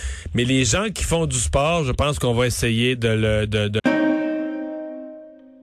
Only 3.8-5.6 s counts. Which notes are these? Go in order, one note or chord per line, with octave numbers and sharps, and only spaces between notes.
C4 D#4 C#5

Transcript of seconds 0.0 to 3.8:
mais les gens qui font du sport, je pense qu'on va essayer de le, de,